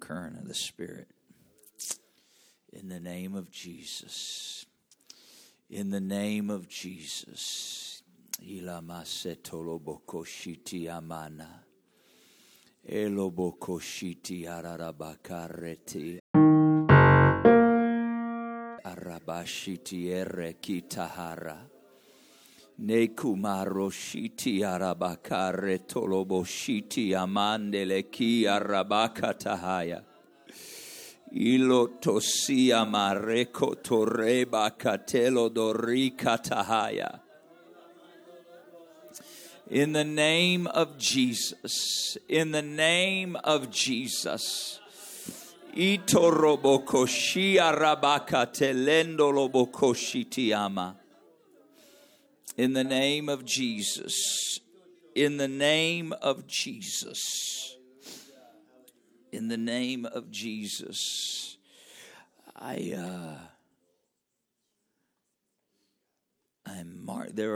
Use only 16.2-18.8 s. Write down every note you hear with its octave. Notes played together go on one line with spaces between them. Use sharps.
D#3
F#1
A#3